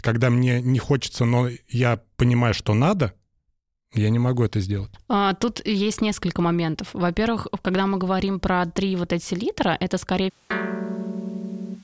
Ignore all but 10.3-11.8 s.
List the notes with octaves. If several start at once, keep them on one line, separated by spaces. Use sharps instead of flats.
F#3 G3 A3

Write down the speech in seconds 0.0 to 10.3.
Когда мне не хочется, но я понимаю, что надо, я не могу это сделать. А, тут есть несколько моментов. Во-первых, когда мы говорим про три вот эти литра, это, скорее